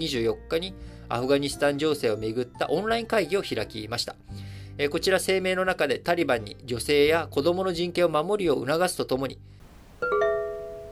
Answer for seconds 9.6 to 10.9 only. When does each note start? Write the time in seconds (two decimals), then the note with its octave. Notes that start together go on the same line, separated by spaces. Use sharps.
10.02 B4
10.12 G#4
10.21 E5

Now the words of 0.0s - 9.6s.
24日に アフガニスタン情勢をめぐったオンライン会議を開きました。こちら声明の中でタリバンに女性や子供の人権を守るよう促すとともに、